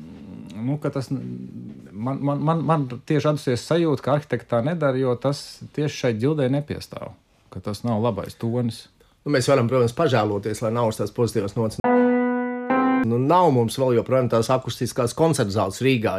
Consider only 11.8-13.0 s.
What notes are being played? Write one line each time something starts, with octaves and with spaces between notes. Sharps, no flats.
B3
C4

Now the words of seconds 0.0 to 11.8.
nu, tas man, man, man, man tieši atdusies sajūta, ka arhitekti tā nedara, jo tas tieši šai ģildē nepiestāv. Tas nav labais tonis. Nu, mēs varam, protams, pažēloties, lai nav tās pozitīvas nots.